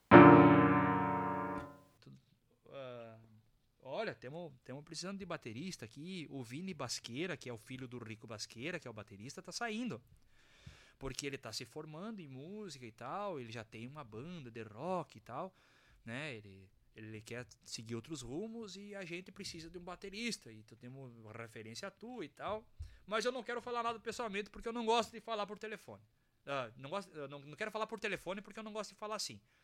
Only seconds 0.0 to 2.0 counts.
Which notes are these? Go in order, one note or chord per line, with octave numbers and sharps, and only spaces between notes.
F#2 A#2 D3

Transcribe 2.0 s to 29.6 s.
Tudo... Ah, olha, temos precisando de baterista aqui. O Vini Basqueira, que é o filho do Rico Basqueira, que é o baterista, tá saindo. Porque ele tá se formando em música e tal. Ele já tem uma banda de rock e tal. Né? Ele, ele quer seguir outros rumos e a gente precisa de um baterista. E tu temos uma referência a tu e tal. Mas eu não quero falar nada pessoalmente porque eu não gosto de falar por telefone. Ah, não, gosto, não, não quero falar por telefone porque eu não gosto de falar assim.